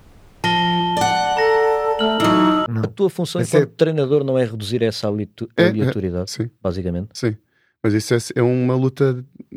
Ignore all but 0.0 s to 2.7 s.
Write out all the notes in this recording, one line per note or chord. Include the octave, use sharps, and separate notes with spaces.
F3 A5 A#6 G7
D5 F#5
A4 A#5 A#6
A3 F6 F#7
E3 F#3 D#4 E6